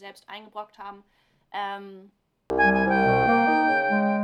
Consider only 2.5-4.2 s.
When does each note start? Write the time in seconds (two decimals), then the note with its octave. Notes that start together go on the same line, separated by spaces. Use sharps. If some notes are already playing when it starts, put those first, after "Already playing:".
Already playing: C2
2.59 G#5
2.64 G3
2.74 G#5
2.85 C2
2.91 G5
3.06 B2
3.27 A#3
3.48 D#4
3.69 C#3
3.90 G#3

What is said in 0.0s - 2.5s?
selbst eingebrockt haben. Ähm,